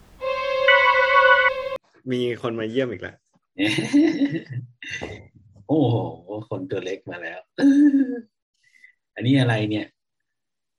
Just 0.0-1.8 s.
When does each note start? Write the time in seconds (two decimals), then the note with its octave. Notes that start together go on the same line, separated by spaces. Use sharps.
0.22 C5 C#5
0.68 B5 C#6 F#6